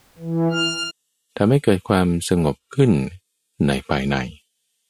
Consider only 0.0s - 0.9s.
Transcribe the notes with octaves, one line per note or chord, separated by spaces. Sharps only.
E3
F6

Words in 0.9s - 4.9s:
ทำให้เกิดความสงบขึ้นในภายใน